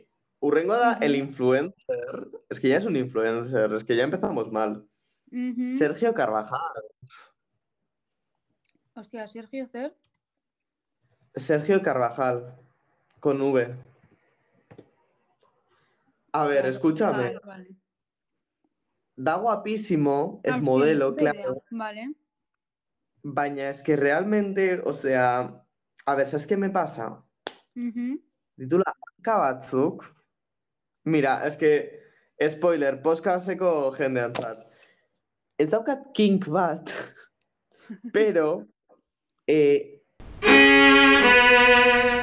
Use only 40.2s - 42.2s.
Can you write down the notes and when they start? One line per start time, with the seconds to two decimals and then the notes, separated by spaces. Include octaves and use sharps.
40.43 C#4 G#4
41.22 B3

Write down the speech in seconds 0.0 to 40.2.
Urrengo da el influencer. Es que ya es un influencer, es que ya empezamos mal. Sergio Carvajal. Hostia, Sergio Zer. Sergio Carvajal. Con V. A ver, escúchame. Vale, vale. Da guapísimo, es Ah, modelo, claro. Vale. Baina es que realmente, o sea, a ver, ¿sabes qué me pasa? Ditula hanka batzuk. Mira, es que, spoiler, postkaseko jendeantzat. Ez daukat kink bat, pero eh,